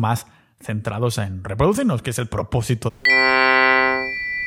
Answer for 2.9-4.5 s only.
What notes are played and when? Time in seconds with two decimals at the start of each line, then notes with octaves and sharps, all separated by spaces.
3.05 C3 B6 D7